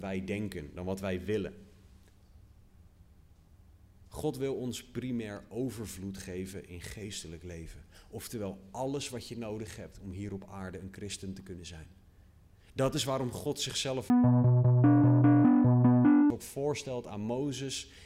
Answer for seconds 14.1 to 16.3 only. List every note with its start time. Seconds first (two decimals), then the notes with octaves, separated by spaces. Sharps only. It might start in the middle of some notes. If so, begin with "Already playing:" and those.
Already playing: B3
14.24 B2
14.44 B2
14.64 B2
14.84 D4
15.03 B2
15.24 D4
15.44 B3
15.64 B2
15.84 B3
16.05 D4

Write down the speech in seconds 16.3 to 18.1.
ook voorstelt aan Mozes